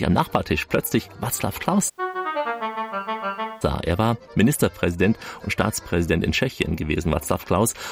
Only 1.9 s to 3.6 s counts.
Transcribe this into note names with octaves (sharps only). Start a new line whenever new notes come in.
F#4
F#4
D#4
D4
A#3
A3
A3
G3
A3
G3
A3